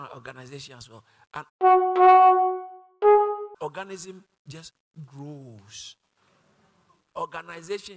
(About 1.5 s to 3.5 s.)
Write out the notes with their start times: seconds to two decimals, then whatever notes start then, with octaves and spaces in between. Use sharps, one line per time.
1.63 F#4
1.98 F#4
3.03 G#4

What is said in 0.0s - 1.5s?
and organization as well? An